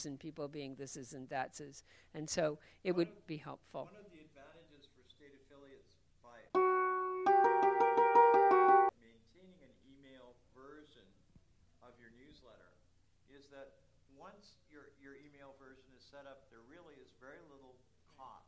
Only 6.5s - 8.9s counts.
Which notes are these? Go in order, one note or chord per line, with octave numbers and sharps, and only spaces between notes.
F#4
G4
A#4
G4
A#4
A#4
A#4
G4
F#4
G4